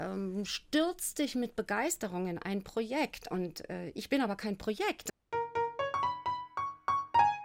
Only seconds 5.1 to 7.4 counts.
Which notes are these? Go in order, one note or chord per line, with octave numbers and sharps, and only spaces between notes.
A#4
A#4
C#5
C#6
B5
B5
C#6
C#6
A#5
G#5